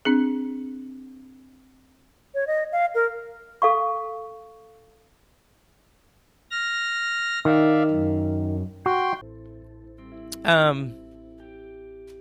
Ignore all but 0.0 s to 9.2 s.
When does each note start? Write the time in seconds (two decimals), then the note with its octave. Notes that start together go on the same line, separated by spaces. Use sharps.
0.05 C4 D4 G#4
2.34 C#5
2.47 D#5
2.72 F5
2.95 A#4
3.62 A4 F5 C#6
6.51 F6 A#6
7.45 D#3 D5 E5 F5
7.91 F#2
8.86 F#4 G5 C6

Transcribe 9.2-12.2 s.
um